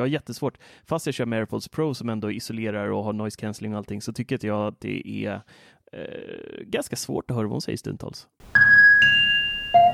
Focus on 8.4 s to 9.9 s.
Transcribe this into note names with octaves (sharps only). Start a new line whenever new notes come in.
G#6
F7
F5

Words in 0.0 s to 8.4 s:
Jag har jättesvårt, fast jag kör med AirPods Pro som ändå isolerar och har noise cancelling och allting, så tycker jag att det är eh, ganska svårt att höra vad hon säger stundtals.